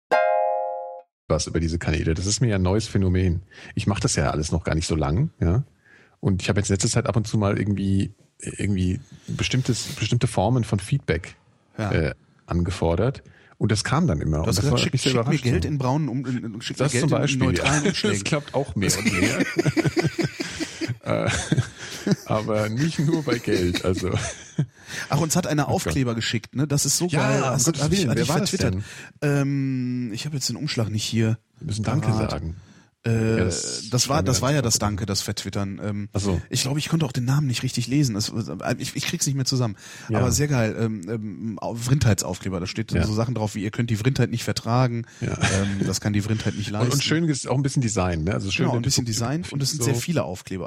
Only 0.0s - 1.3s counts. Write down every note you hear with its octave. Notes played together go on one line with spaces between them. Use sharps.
C5 D#5 F5 G#5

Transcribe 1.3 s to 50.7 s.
was über diese Kanäle. Das ist mir ja ein neues Phänomen. Ich mache das ja alles noch gar nicht so lang, ja. Und ich habe jetzt in letzter Zeit ab und zu mal irgendwie irgendwie bestimmtes, bestimmte Formen von Feedback Ja. äh, angefordert. Und das kam dann immer. und das gesagt, hat schick, schick mir. Geld in braunen um, in- schick mir das Geld zum Beispiel. in neutralen ja. Das Umschlägen. klappt auch mehr und mehr. Äh, Aber nicht nur bei Geld. Also Ach, uns hat einer Aufkleber geschickt, ne? Das ist so Ja, geil. um Das hab ich, Wer ich war das vertwittert. Ähm, ich habe jetzt den Umschlag nicht hier. wir müssen Danke sagen. Äh, Ja, das, das war, das war ja das Danke, das Vertwittern. Ähm, Ach so. Ich glaube, ich konnte auch den Namen nicht richtig lesen. Das, ich, ich krieg's nicht mehr zusammen. Ja. Aber sehr geil. Ähm, ähm, Au- Vrindheitsaufkleber. Da steht Ja. so Sachen drauf wie ihr könnt die Vrindheit nicht vertragen. Ja. Ähm, das kann die Vrindheit nicht leisten. Und, und schön ist auch ein bisschen Design, ne? Also schön Genau, ein bisschen Design und es sind so- sehr viele Aufkleber.